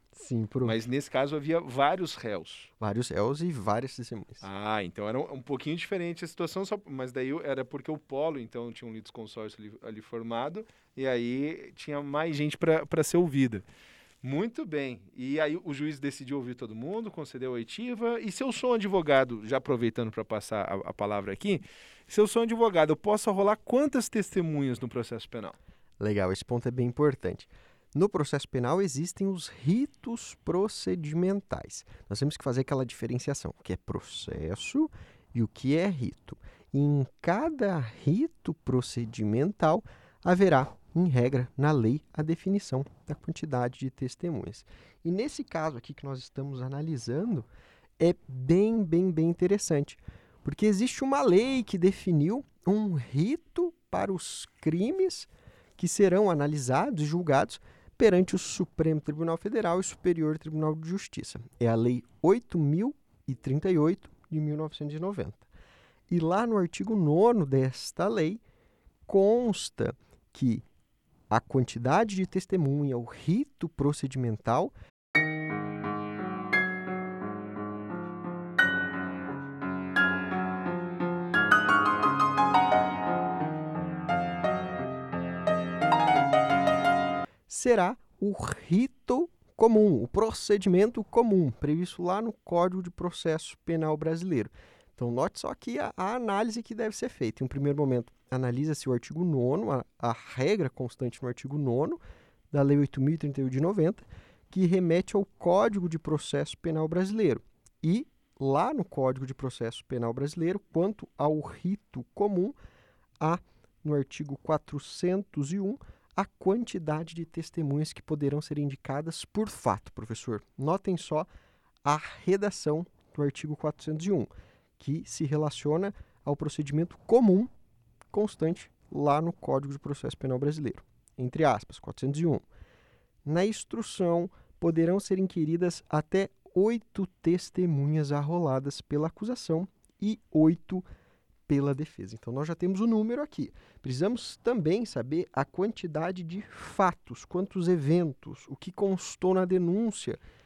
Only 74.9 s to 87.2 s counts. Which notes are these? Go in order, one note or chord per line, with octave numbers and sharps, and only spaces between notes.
D#3 A#6 C#7
G#2
G#2
F#3
F#3 G#6 C7
F#3
G#2
G#2
F3
F3
F#2 F#6 A#6
F#2
C#3
F#2
F#2 F6 G#6
F#3
F3
F3
G#2 F6 G#6
D#6 F#6
G#2 C#6 F6
C6 D#6
C#3 C6 D#6
C6 D#6
F#2 G#5 C6
F#5 A#5
F#2 D#5 F#5
F3
D#3
F2
F2 F5
F#3 D#5
C3
F2
F2 D#5
D#3 F5
A#5
G#5
F#5
C#3 F5
D#5 F#5
F#2 F5
D#5
F#2 F5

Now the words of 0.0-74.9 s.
Sim, por Mas nesse caso havia vários réus. Vários réus e várias testemunhas. Ah, então era um, um pouquinho diferente a situação, só, mas daí era porque o Polo, então, tinha um litisconsórcio ali, ali formado, e aí tinha mais gente para ser ouvida. Muito bem. E aí o juiz decidiu ouvir todo mundo, concedeu a oitiva. E se eu sou um advogado, já aproveitando para passar a, a, palavra aqui, se eu sou um advogado, eu posso rolar quantas testemunhas no processo penal? Legal, esse ponto é bem importante. No processo penal existem os ritos procedimentais. Nós temos que fazer aquela diferenciação, o que é processo e o que é rito. E em cada rito procedimental haverá em regra, na lei, a definição da quantidade de testemunhas. E nesse caso aqui que nós estamos analisando, é bem, bem, bem interessante, porque existe uma lei que definiu um rito para os crimes que serão analisados e julgados perante o Supremo Tribunal Federal e Superior Tribunal de Justiça. É a Lei 8038 de 1990. E lá no artigo 9 desta lei consta que a quantidade de testemunha, o rito procedimental,